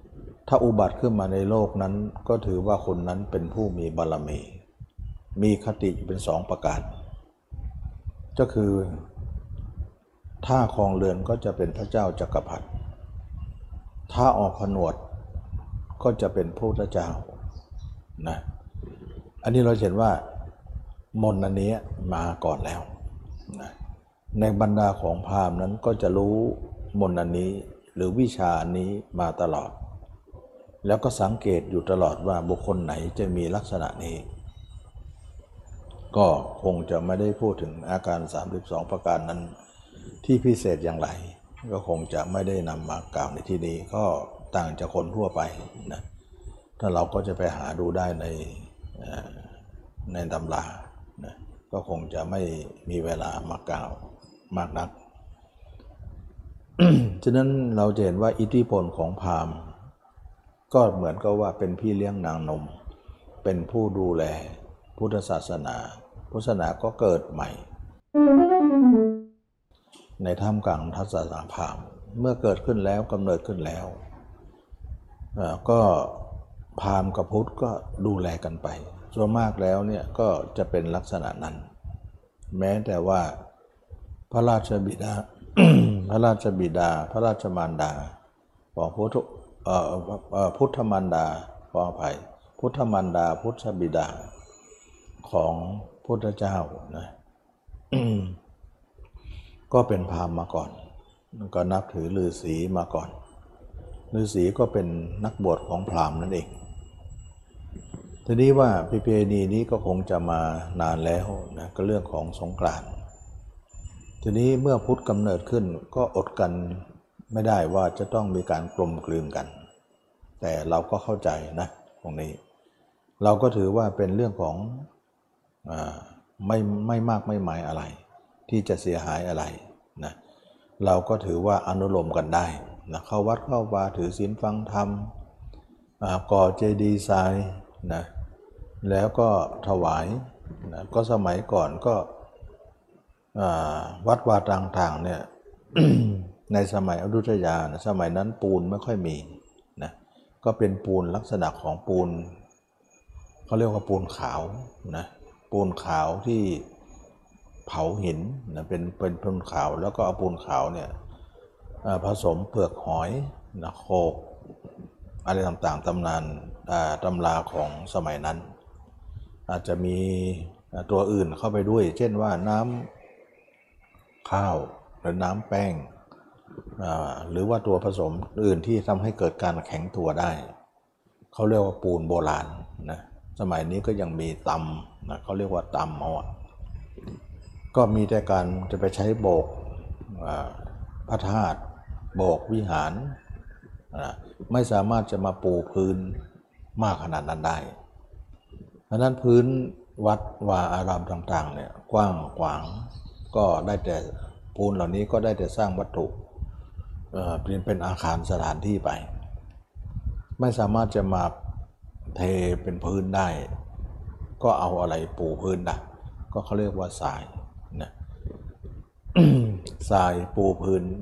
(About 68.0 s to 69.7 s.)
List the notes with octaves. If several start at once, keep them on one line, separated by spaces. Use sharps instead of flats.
D4
C#4
F4
F#4
D4
C#4
B3
A3